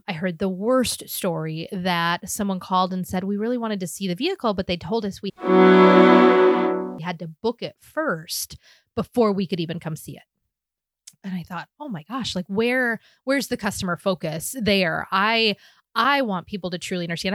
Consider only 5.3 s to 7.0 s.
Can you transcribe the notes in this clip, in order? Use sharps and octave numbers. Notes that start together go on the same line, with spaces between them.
F#3 B3 D4 E4 F#4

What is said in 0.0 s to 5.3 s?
I heard the worst story that someone called and said, We really wanted to see the vehicle, but they told us we